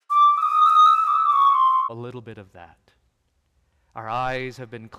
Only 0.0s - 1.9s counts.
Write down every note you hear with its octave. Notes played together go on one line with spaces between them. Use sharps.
D6
E6
D#6
E6
D#6
E6
D6
D6
C#6
C#6
C6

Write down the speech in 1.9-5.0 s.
a little bit of that. Our eyes have been